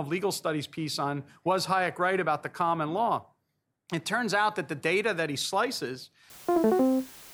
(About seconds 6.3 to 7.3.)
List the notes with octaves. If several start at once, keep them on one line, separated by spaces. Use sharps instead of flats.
F4
E4
A3
F#4
C4